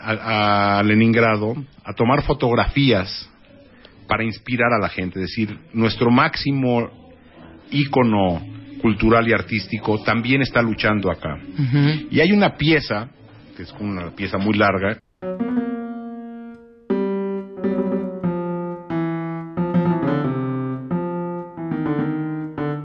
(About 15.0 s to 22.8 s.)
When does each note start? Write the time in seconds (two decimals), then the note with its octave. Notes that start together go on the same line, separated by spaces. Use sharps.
15.22 F#3
15.40 A#3
15.48 B3
15.56 A#3
16.90 G3
17.57 F#3
17.64 G3
17.71 F#3
17.78 G3
17.85 F#3
17.92 G3
17.99 F#3
18.23 F3
18.90 E3
19.57 F3
19.74 F3
19.85 F3
19.90 E3
20.03 C#3
20.07 D3
20.24 C3
20.91 F3
21.57 E3
21.71 D#3
21.86 D3
21.99 D#3
22.58 D3